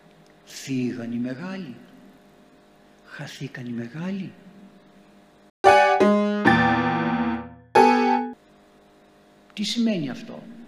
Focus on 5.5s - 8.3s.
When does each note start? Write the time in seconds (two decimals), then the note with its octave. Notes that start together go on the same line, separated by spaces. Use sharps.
5.64 G4 D5 F#5 G#5
6.00 G#3
6.45 E2 A#2 G5 A6
7.75 B3 G4 A4 G#5